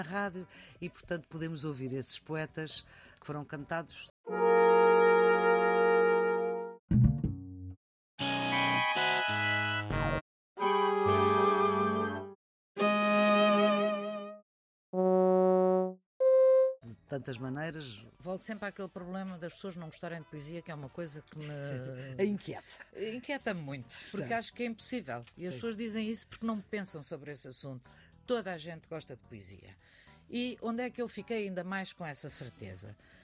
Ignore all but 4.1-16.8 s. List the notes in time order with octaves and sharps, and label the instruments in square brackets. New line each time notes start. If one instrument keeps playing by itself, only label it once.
[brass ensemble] F#3 A#3 F4 G#4 A#4
[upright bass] B2 G#3
D3 A#3
F#2
[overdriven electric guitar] B1 C#4 [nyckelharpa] D#5 G#5
[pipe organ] G5 B5 C#6
[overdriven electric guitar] F#4 C5 [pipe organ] E5 B5 F#6
[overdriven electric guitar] G#2
[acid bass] F#1 [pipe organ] D#3
[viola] G3 [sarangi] G#4 [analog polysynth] G5 C#6 [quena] B5
[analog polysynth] G2 A3 G6 [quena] D6
[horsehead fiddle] G#3 D#5
[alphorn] F#3
C5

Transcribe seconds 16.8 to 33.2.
de tantas maneiras. Volto sempre àquele problema das pessoas não gostarem de poesia, que é uma coisa que me. inquieta. Inquieta-me muito, porque Sim. acho que é impossível. E Sim. as pessoas dizem isso porque não pensam sobre esse assunto. Toda a gente gosta de poesia. E onde é que eu fiquei ainda mais com essa certeza?